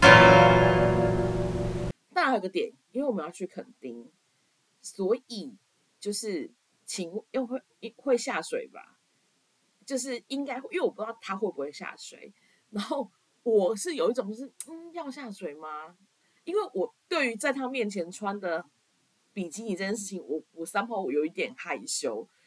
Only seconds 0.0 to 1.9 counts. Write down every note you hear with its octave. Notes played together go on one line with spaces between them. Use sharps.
A#2 E3 F#3 F4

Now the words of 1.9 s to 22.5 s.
当然有个点，因为我们要去垦丁，所以就是请又会会下水吧？就是应该，因为我不知道他会不会下水。然后我是有一种就是，嗯，要下水吗？因为我对于在他面前穿的比基尼这件事情，我我三号我有一点害羞。